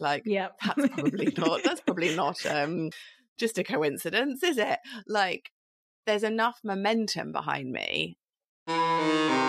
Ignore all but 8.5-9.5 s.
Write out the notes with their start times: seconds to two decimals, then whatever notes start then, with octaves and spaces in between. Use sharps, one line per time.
8.68 E3
8.98 D#3
9.28 C3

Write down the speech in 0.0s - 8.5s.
Like, yeah, that's probably not, that's probably not, um, just a coincidence, is it? Like, there's enough momentum behind me